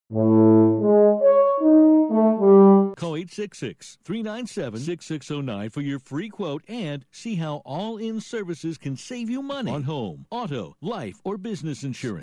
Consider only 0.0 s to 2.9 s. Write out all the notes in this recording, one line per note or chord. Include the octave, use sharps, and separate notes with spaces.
A2
G#3
C#5
D#4
A3
G3